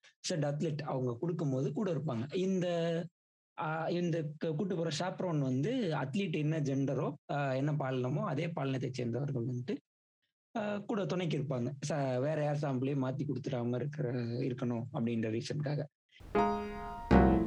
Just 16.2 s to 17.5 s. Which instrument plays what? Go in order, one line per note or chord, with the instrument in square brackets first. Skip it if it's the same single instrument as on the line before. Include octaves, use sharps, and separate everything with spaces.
[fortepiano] G#3 [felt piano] F5 A#5
[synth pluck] C2 [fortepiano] A#2 F#3 [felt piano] F3 A3 E4